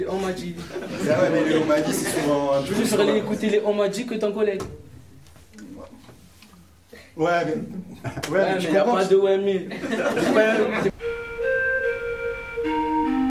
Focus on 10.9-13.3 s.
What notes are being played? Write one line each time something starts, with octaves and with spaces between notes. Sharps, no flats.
A#4
C5
A#4
D#4
C4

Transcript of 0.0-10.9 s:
les On m'a dit. Ah ouais, mais les On m'a dit, c'est souvent un peu. Je allé écouter les On m'a dit que ton collègue. Ouais, mais. Ouais, mais, il n'y a pas de. T'es